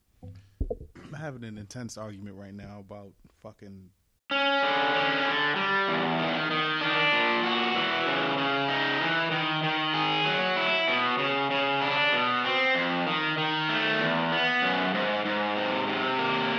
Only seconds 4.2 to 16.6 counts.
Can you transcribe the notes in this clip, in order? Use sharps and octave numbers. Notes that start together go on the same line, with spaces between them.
C#4
D3
C#4
D3
G3
E2
D#3
D#3
D4
A#2
F#4
E3
C#3
C#3
D#4
E3
D#3
D#3
G#4
F#3
E4
B2
C#3
C#3
D4
B2
C4
F2
D#3
D#3
A3
E2
B3
F#2
G#2
G#2
C3
C3
A#3